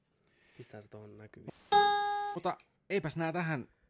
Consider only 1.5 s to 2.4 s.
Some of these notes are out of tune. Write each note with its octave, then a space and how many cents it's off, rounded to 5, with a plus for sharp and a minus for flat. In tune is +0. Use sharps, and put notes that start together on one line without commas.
G#4 -25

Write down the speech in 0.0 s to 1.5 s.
Pistää se tuohon näkyviin.